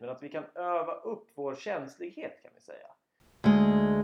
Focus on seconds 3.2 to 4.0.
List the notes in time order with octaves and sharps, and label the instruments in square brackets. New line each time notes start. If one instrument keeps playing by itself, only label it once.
[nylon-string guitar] D2 G#3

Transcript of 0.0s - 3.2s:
Men att vi kan öva upp vår känslighet kan vi säga.